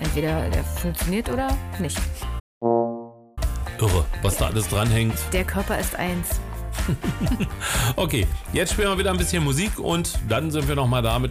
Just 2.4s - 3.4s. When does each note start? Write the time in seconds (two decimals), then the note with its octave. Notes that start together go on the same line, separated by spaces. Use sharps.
2.63 A#2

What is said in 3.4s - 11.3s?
Irre, was da alles dranhängt. Der Körper ist eins. Okay, jetzt spielen wir wieder ein bisschen Musik und dann sind wir nochmal da mit